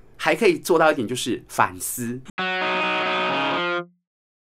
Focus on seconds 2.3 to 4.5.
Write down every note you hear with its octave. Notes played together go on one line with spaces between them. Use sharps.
F#3
D#4
F#3
D#4
C#3
F3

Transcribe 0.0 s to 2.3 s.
还可以做到一点，就是反思。